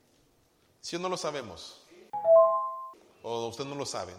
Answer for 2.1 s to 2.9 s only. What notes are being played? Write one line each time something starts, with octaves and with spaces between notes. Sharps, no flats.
G#5
E5
C6